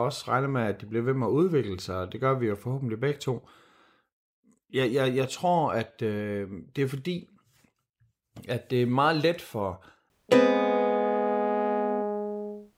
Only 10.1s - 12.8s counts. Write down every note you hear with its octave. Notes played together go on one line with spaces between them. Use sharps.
G#3 B3 C4 B4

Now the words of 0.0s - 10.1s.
også regner med, at de bliver ved med at udvikle sig, og det gør vi jo forhåbentlig begge to. Jeg, jeg, jeg tror, at øh, det er fordi, at det er meget let for